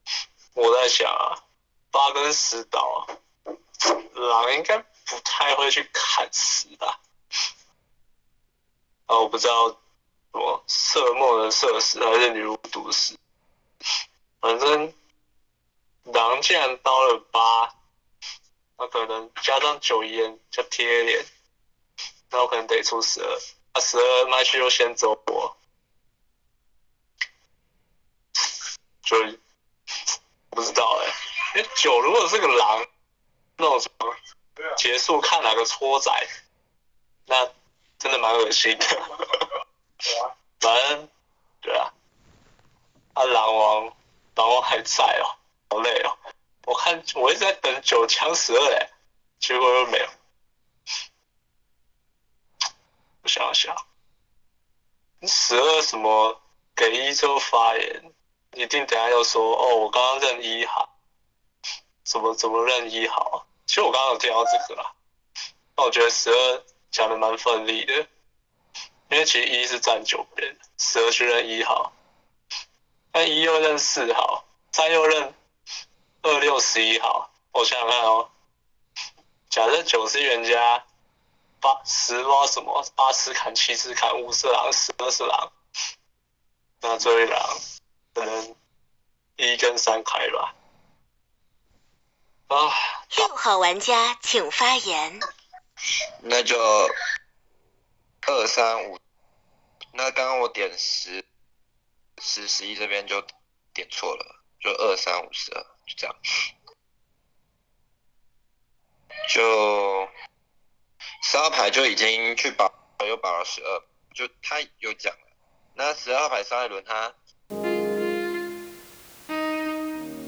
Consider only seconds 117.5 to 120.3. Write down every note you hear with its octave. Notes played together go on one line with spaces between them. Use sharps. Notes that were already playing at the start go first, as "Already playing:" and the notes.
Already playing: F#2 D#3 G#3
F4
F4
D#4
D#2 D#3 A#3 C#4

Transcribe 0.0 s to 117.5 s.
我在想啊，八跟十岛，狼应该不太会去砍十吧？啊，我不知道。什么色梦的射死还是女巫毒死？反正狼既然刀了八，那可能加上九烟加贴脸，那我可能得出十二。那，十二麦去又先走我，就不知道哎、因为九如果是个狼，那种什么结束看哪个搓仔，那真的蛮恶心的。反正对啊，啊狼王狼王还在哦，好累哦。我看我一直在等九枪十二哎，结果又没有。我想想，十二什么给一之后发言，一定等下又说哦，我刚刚认一好，怎么怎么认一好？其实我刚刚有听到这个啦，那我觉得十二讲的蛮奋力的。因为其实一是站九边，十二去认一号，那一又认四号，三又认二六十一号。我想想看哦，假设九是冤家，八十不知道什么，八是砍，七是砍，五是狼，十二是狼，那这一狼可能一跟三开吧。啊，六号玩家请发言。那就二三五。那刚刚我点十十十一这边就点错了，就二三五十二，就这样。就十二排就已经去保又保了十二，就他有讲了。那十二排上一轮他